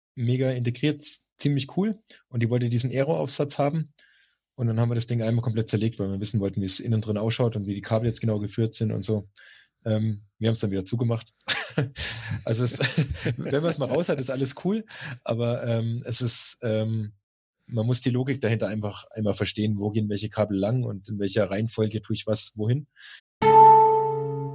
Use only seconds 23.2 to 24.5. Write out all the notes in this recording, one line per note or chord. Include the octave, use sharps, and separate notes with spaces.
C#3 A4